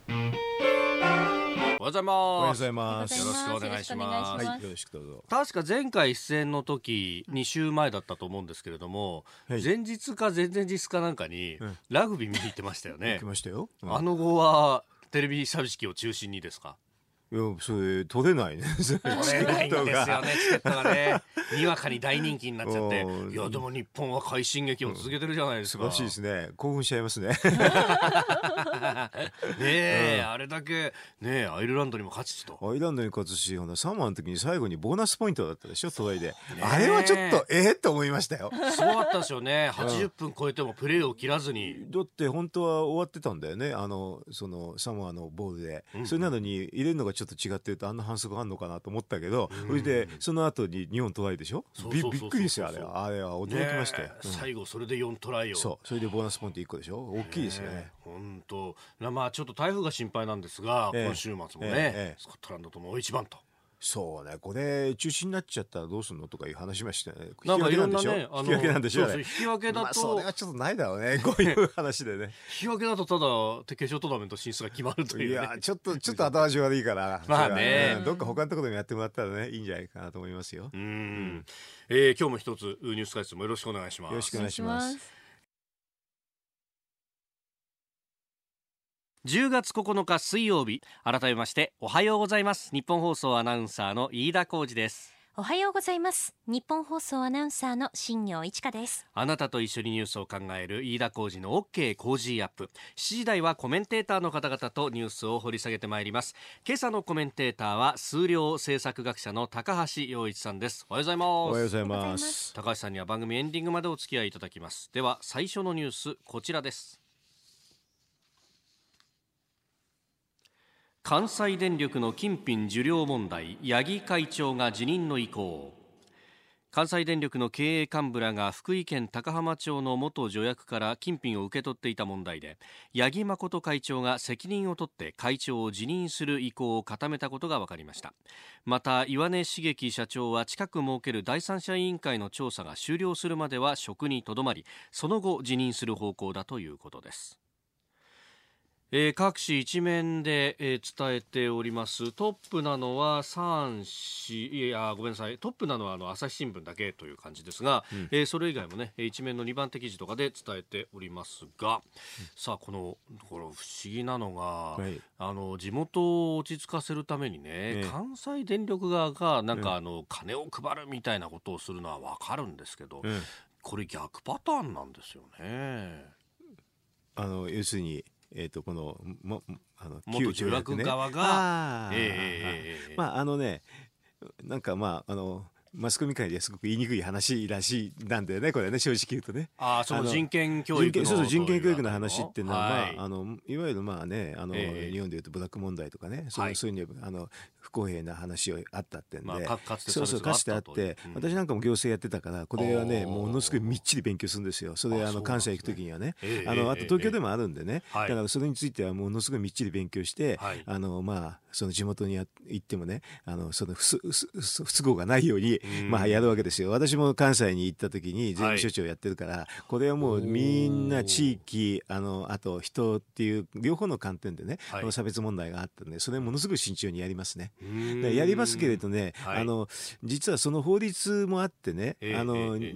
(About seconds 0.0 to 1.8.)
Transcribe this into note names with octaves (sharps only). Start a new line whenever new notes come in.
A#2
A#4
D4 A4 C5 C#5
E3 F4 F#4
G4
A2 A3 C4 C#4 G4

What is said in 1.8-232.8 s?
おはようございます。おはようございます。よろしくお願いします。はい、よろしくどうぞ。確か前回出演の時、2週前だったと思うんですけれども、はい、前日か前々日かなんかに、ラグビー見に行ってましたよね。行きましたよ。うん、あの後は、テレビし式を中心にですか？いや、それ、取れないね。取れないんですよね、チケットがね。にわかに大人気になっちゃって。いや、でも日本は快進撃を続けてるじゃないですか。素晴らしいですね。興奮しちゃいますね。ねえ、あれだけ、ねえ、アイルランドにも勝つと。アイルランドに勝つし、ほな、サモアの時に最後にボーナスポイントだったでしょ、トライで。あれはちょっと、ええと思いましたよ。すごかったですよね。80分超えてもプレーを切らずに。だって本当は終わってたんだよね。あの、その、サモアのボールで。それなのに入れるのがちょっと違ってるとあんな反則あんのかなと思ったけど、それで、その後に日本トライでしょ？びびっくりですよ、あれは。あれは驚きましたよ。最後、それで4トライを。そう。それでボーナスポイント1個でしょ？大きいですよね。本当まあ、ちょっと台風が心配なんですが、今週末もね、スコットランドとも大一番と。そうね、これ、中止になっちゃったらどうするのとかいう話ましたね。なんかいろんなね、引き分けなんでしょ？う引き分けだと、まあ、それはちょっとないだろうね、 こういう話でね。引き分けだとただ、決勝トーナメント進出が決まるという、ね、いや、ちょっと、ちょっと後味悪いから。まあね、どっか他のところでもやってもらったらね、いいんじゃないかなと思いますよ。うん。えー、今日も一つ、ニュース解説もよろしくお願いします。よろしくお願いします。10月9日水曜日改めましておはようございます。日本放送アナウンサーの飯田浩二です。おはようございます。日本放送アナウンサーの新業一華です。あなたと一緒にニュースを考える飯田浩二の OK 工事アップ。7時台はコメンテーターの方々とニュースを掘り下げてまいります。今朝のコメンテーターは数量政策学者の高橋洋一さんです。おはようございます。おはようございます。高橋さんには番組エンディングまでお付き合いいただきます。では最初のニュースこちらです関西電力の金品受領問題八木会長が辞任の意向。関西電力の経営幹部らが福井県高浜町の元助役から金品を受け取っていた問題で八木誠会長が責任を取って会長を辞任する意向を固めたことが分かりました。また岩根茂樹社長は近く設ける第三者委員会の調査が終了するまでは職にとどまりその後辞任する方向だということです。えー、各紙一面で、えー、伝えております。トップなのは三紙いやごめんなさい。トップなのはあの朝日新聞だけという感じですが、うん、えー、それ以外もね一面の二番手記事とかで伝えておりますが、うん、さあこのこの不思議なのが、はい、あの地元を落ち着かせるためにね、関西電力側がなんかあの、金を配るみたいなことをするのはわかるんですけど、これ逆パターンなんですよね。あの要するにえっ、ー、と、この、も、あの、旧条約側が、ええー、まあ、あのね、なんかまあ、あの、マスコミ界ですごく言いにくい話らしいなんだよね、これね、正直言うとね。ああ、その人権教育のそうそう、人権教育の話っていうのは、はい、まあ、あの、いわゆるまあね、あの、えー、日本でいうとブラック問題とかね、そういう、そういうにあの、不公平な話をあったってんで、まあ、かつてそうそう、かつてあって、う。ん、私なんかも行政やってたから、これはね、ものすごいみっちり勉強するんですよ。それ、あの、関西行くときにはね。あの、あと東京でもあるんでね、だからそれについてはものすごいみっちり勉強して、あの、まあ、その地元に行ってもね、あの、その不不都合がないように、まあ、やるわけですよ。私も関西に行った時に税務署長やってるから、これはもうみんな地域、あの、あと人っていう両方の観点でね、この差別問題があったんで、それものすごく慎重にやりますね。やりますけれどね、あの、実はその法律もあってね、あの、